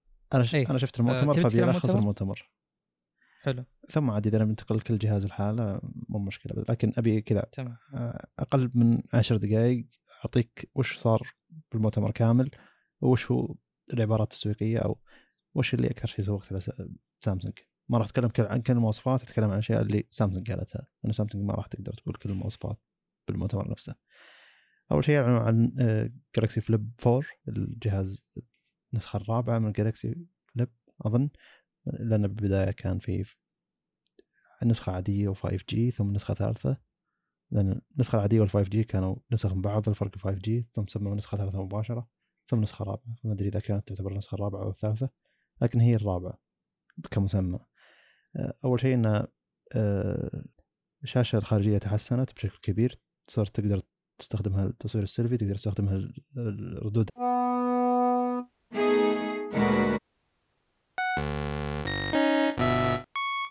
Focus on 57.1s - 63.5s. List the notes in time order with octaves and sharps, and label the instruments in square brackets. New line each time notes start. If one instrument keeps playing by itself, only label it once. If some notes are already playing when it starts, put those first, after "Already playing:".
[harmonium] B3
[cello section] A3 B3 D#4 G#4
D2 A#2 G#3 F#4 A#4 B4
[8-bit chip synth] F#5
D2
G1 A#6
C#4 D#4
G1 B2 E5
C#6